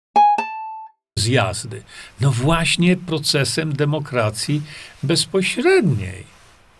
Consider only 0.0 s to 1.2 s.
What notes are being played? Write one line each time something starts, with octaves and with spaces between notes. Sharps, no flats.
G#5
A5